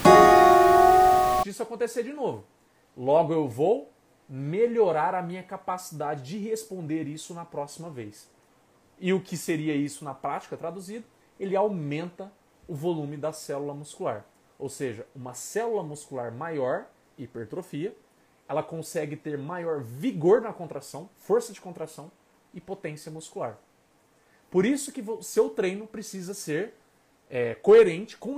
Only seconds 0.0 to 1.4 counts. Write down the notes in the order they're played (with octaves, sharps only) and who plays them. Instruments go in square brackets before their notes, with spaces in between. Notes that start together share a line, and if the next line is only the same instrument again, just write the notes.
[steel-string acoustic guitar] F4 G#4 [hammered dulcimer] F#4 D#5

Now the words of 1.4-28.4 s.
disso acontecer de novo. Logo eu vou melhorar a minha capacidade de responder isso na próxima vez. E o que seria isso na prática traduzido? Ele aumenta o volume da célula muscular. Ou seja, uma célula muscular maior, hipertrofia, ela consegue ter maior vigor na contração, força de contração e potência muscular. Por isso que o seu treino precisa ser é, coerente com